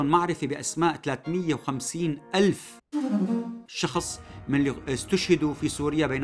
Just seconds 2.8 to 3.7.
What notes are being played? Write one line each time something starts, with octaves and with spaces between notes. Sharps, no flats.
D4
C4
G#3
F#3
A#3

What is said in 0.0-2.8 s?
معرفة بأسماء 350 ألف